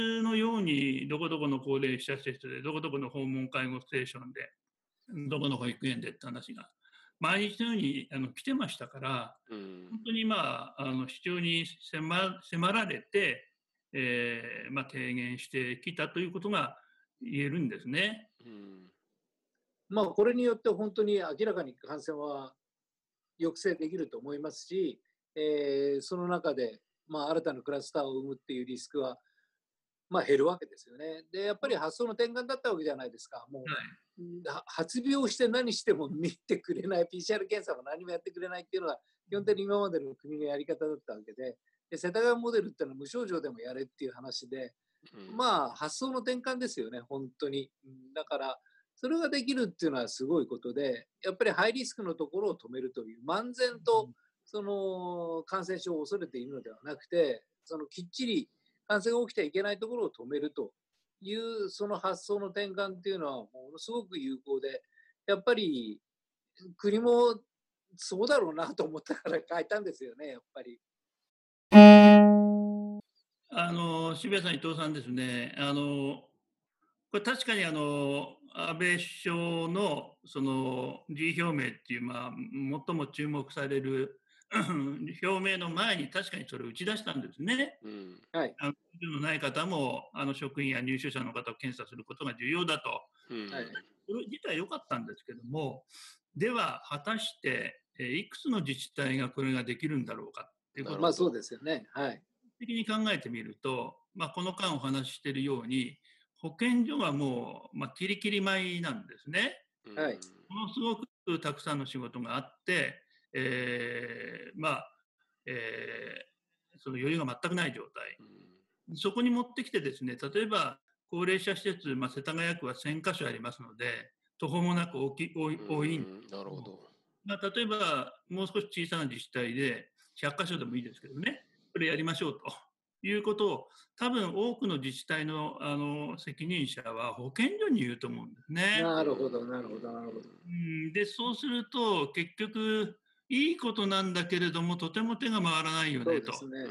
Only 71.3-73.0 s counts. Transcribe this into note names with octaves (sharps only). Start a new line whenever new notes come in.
G#3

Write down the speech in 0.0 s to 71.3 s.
のように、どこどこの高齢者施設で、どこどこの訪問介護ステーションで、どこの保育園でって話が、毎日のようにあの来てましたから、うん。本当にまあ、あの、主張に迫迫られて、えーまあ、提言してきたということが言えるんですね。うんまあ、これによって本当に明らかに感染は抑制できると思いますし、えーその中で、まあ、新たなクラスターを生むっていうリスクは、まあ、減るわけですよね。で、やっぱり発想の転換だったわけじゃないですか。も う、は発病して何しても見てくれない、PCR 検査も何もやってくれないっていうのが、基本的に今までの国のやり方だったわけで、で世田谷モデルっていうのは無症状でもやれっていう話で、うんまあ、発想の転換ですよね、本当に。うんだから、それができるっていうのはすごいことで、やっぱりハイリスクのところを止めるという、漫然とその感染症を恐れているのではなくて、そのきっちり感染が起きてはいけないところを止めるという、その発想の転換っていうのは、ものすごく有効で、やっぱり国もそうだろうなと思ったから変えたんですよね、やっぱり。